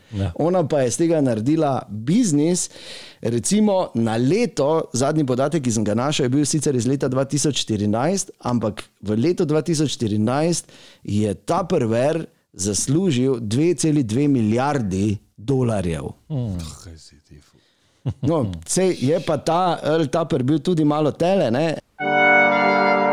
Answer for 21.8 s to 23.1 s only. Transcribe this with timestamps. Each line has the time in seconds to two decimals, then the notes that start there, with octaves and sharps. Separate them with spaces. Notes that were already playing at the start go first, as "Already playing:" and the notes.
22.00 D3 G3 A#3 F#5
22.48 F5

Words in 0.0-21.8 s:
Ja. Ona pa je iz tega naredila biznis. Recimo na leto, zadnji podatek, ki sem ga našel, je bil sicer iz leta 2014, ampak v letu 2014 je ta prver zaslužil 2,2 milijardi dolarjev. Ti? fu. No, sej je pa ta Earl Tupper bil tudi malo tele, ne?